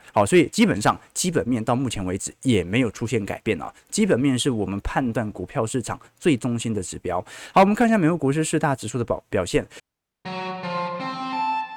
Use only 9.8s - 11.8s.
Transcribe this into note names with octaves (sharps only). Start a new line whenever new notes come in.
F#3
F3
C4
A5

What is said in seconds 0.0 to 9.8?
好，所以基本上基本面到目前为止也没有出现改变啊。基本面是我们判断股票市场最中心的指标。好，我们看一下美国股市四大指数的表表现。